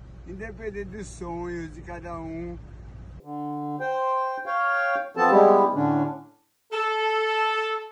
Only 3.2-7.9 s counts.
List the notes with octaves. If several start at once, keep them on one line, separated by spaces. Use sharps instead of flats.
D3
C5 G5
C#5 F5 G5
F3 B3 C4 A4 A5
G3 G#3 B3 E4 G4
A2 D3 C#4 D4
A4